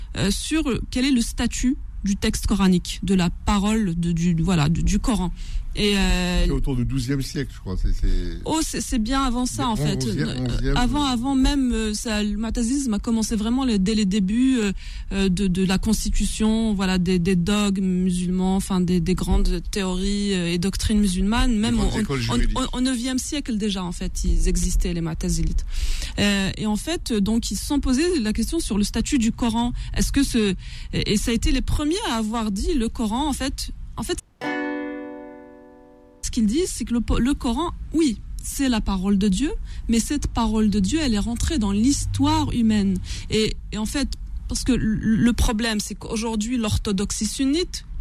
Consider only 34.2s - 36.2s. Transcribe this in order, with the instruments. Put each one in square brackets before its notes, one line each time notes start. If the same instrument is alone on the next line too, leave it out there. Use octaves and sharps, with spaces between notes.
[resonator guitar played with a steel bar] B3 D4 F#4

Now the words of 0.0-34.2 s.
euh, sur quel est le statut du texte coranique, de la parole du, voilà, du Coran. Et euh, autour du XIIe siècle, je crois. C'est, Oh, c'est, bien avant ça, en fait. Euh, avant, avant même, euh, ça, le matasisme a commencé vraiment dès les débuts de, de la constitution, voilà, des, des dogmes musulmans, enfin des, des grandes théories et doctrines musulmanes. Même au IXe siècle déjà, en fait, ils existaient les matazilites. et en fait, donc, ils se sont posés la question sur le statut du Coran. Est-ce que ce et ça a été les premiers à avoir dit le Coran, en fait, en fait,